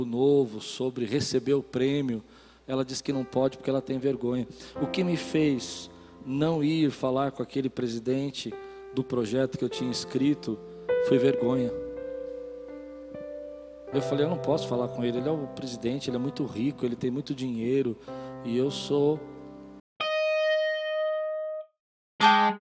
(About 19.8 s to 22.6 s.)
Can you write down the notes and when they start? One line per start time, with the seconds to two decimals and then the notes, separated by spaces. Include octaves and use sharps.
20.01 D#5
22.21 G#3 G5 A5 D6